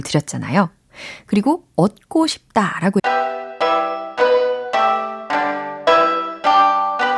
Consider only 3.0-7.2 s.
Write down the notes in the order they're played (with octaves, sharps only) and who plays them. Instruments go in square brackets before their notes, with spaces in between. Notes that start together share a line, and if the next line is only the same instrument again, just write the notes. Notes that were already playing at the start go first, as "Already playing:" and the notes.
[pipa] B3 G4 B4 E5
G3 E4 B4 E5
B2 B3 E4 B4
A3 G4 E5
D3 G3 D4
G3 E4 B4 E5
G3 D4 G4
B3 G4 B4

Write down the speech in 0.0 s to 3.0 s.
드렸잖아요. 그리고 얻고 싶다라고